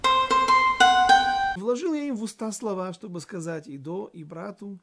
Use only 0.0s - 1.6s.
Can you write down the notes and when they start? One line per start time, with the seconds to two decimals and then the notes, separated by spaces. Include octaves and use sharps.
0.04 C5
0.31 C5
0.48 C6
0.80 F#5
1.09 G5